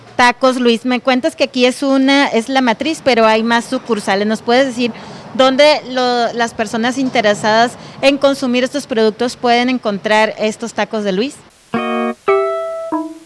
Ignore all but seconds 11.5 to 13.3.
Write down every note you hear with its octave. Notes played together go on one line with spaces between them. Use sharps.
A#3 F#4 D#5
G4 E5 E6 C#7
D#4 E4